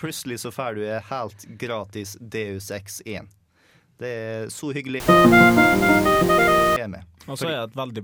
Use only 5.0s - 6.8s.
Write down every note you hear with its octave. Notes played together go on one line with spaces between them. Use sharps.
F3 D#5
A#2
F5
F3
D#4 F5
G2
F5
D#4
G4 D#5
F3
D#5
A#3 F5
D#5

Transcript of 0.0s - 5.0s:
plutselig så får du helt gratis Deus X1. Det er så hyggelig